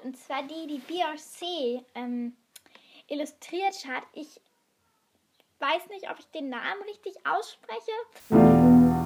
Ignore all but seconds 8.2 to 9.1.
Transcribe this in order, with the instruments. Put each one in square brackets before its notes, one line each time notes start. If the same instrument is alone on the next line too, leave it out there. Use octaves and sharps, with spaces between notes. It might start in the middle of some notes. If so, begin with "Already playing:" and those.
[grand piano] E2 B2 G3 D4 F4 [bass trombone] A3
[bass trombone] B3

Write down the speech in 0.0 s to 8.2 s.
Und zwar die, die BRC ähm, illustriert hat. Ich weiß nicht, ob ich den Namen richtig ausspreche.